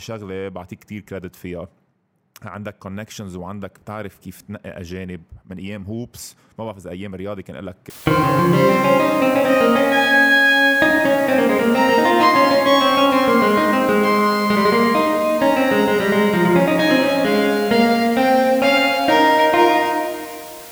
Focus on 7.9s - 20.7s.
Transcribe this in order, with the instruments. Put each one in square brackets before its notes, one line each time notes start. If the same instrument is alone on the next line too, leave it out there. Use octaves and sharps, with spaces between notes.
[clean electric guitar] D#3 [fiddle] C5
[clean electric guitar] C#3
F3
[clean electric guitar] G3 [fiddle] C5
[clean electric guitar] C4
C#4
D#4
C4
C#4
[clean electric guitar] C4 [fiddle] D#5
[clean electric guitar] A#3
C#4
[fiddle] G#5
[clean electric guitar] D#4
C#4
C4
A#3
G#3
A#3
[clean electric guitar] C4 [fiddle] A#5
[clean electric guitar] A#3
D#4
F4
[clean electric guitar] D#4 [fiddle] C6
[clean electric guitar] C#4
C#4
[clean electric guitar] C#4 [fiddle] C#6
[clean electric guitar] C4
C#4
[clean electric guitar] C4 [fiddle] C6
[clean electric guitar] A#3
G#3
D#4
C4
G#3
[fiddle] C6
[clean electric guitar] G#3
G3
G#3
A#3
D#4
[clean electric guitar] C#4 [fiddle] A#5
[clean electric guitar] C4
G#3
G#3
G3
G#3
F3
F3
C#4
D#4
[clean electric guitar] D#4 [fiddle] G#5
[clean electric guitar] C4
C#4
[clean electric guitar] G#3 [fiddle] F5
[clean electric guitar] A#3 [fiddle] F5
[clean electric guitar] C4 [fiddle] G5
[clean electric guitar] C#4 [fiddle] F5
[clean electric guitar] D#4 [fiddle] A#4
[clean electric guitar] F4 [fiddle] A#4
[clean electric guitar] D#4